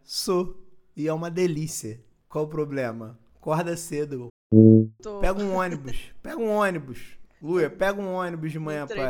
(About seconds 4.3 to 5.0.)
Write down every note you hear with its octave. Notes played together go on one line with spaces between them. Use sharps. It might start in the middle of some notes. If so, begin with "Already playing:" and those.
A2